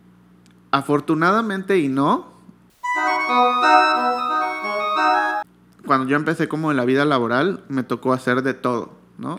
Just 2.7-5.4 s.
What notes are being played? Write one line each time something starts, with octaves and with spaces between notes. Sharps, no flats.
B5
D#4 F#4
C#6
C#6
B3 D#6
D#4 F#4 E6
B3 E6
D#6
D#4 F#4
C#6
G#3 C#6
D#6
D#4 F#4 E6
G#5